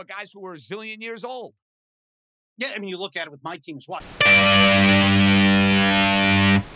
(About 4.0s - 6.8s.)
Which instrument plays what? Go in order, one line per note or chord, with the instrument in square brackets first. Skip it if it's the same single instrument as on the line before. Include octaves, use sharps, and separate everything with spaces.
[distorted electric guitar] G2 D5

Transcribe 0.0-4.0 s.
guys who are a zillion years old. Yeah, I mean, you look at it with my team as well.